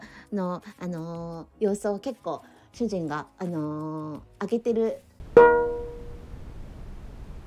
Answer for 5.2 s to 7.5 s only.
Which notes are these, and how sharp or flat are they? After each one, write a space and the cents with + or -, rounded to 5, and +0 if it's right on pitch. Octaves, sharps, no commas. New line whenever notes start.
A#4 +40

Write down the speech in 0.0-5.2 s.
の、あのー、様子を結構主人が、あのー、上げてる